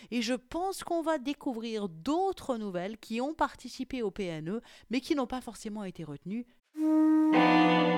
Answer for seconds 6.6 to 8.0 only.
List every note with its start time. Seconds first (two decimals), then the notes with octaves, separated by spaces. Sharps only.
6.76 D#4
7.31 F3 B3 D4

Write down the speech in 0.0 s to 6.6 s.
Et je pense qu'on va découvrir d'autres nouvelles qui ont participé au PNE mais qui n'ont pas forcément été retenues.